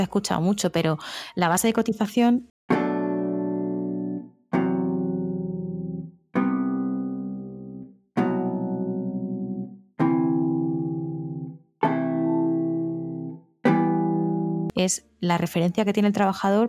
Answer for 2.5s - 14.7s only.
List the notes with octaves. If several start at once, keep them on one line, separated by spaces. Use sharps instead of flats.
B2 F#3 A3 D4 A4
E2 C3 F#3
C2 C3 G3 B3
C2 B2 F#3
D2 C3 E3
C3 E3 A3 E4 A4
E3 G3 B3